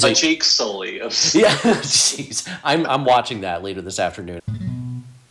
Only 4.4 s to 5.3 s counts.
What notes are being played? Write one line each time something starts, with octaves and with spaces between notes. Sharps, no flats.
A2
A3
F#3
B2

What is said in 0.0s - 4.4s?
A a Jake Sully of yeah. Jeez, I'm I'm watching that later this afternoon.